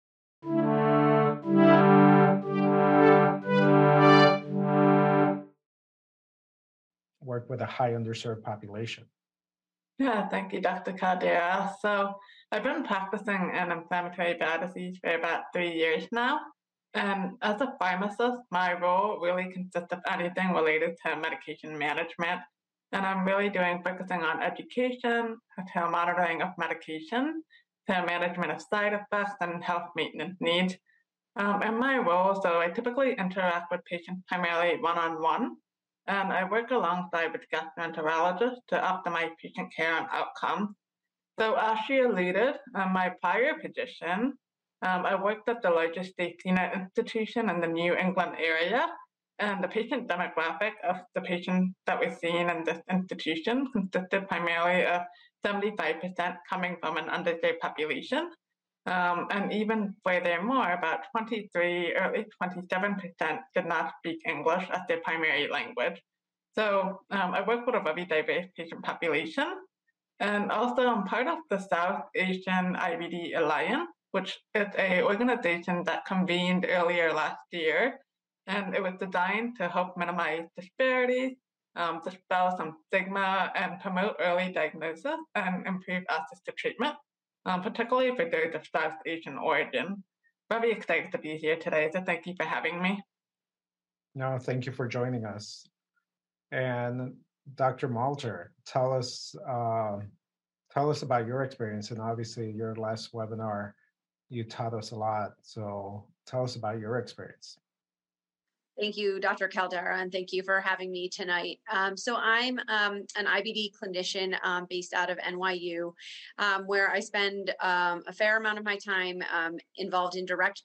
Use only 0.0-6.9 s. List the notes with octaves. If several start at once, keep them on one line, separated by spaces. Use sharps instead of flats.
D3 A3 E4
D3 G3 E4
D3 G3 G4
A4
D3 G3 B4
D5
D3 G3